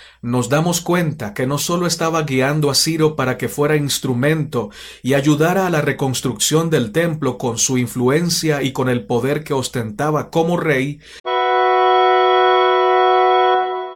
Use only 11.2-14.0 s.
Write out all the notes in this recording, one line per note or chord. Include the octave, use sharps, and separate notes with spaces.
F#4 B4 E5 C#6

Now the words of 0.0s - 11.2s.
nos damos cuenta que no sólo estaba guiando a Ciro para que fuera instrumento y ayudara a la reconstrucción del templo con su influencia y con el poder que ostentaba como rey,